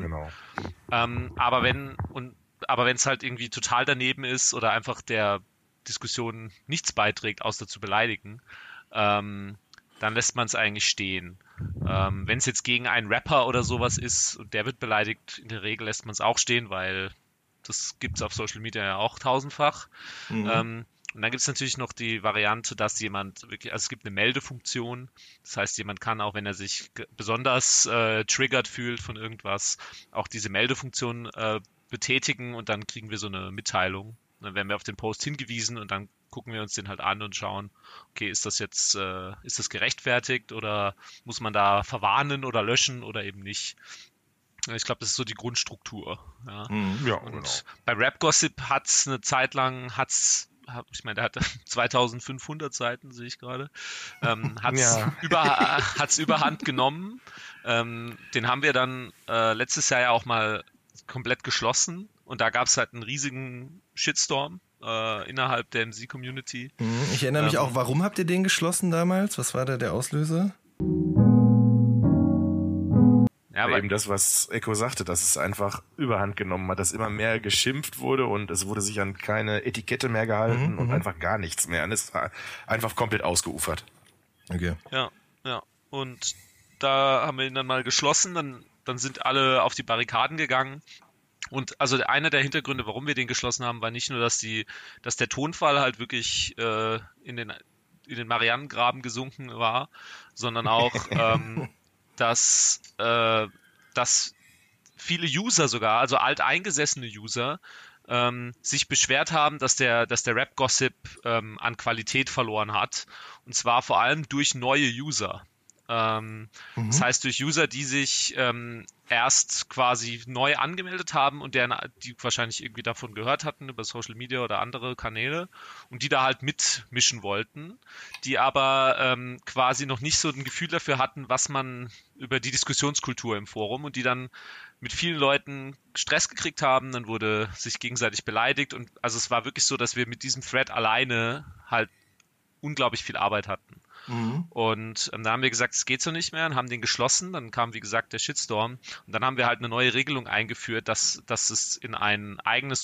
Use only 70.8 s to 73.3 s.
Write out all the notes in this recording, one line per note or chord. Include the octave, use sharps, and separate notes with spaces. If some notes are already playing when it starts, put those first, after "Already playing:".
Already playing: E2 D#3 F#3
A#2 G#3 B3
F#2 D#3 A#3 C#4
A#2 G#3 B3